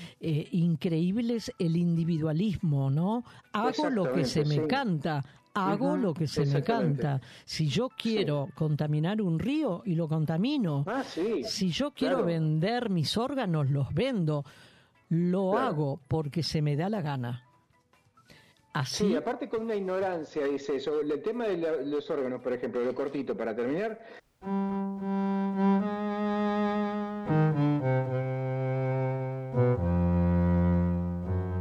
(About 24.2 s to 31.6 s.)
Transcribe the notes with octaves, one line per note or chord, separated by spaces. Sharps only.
G3
G3
G3
G#3
D#3
D3
C3
C3
B2
F2
F#2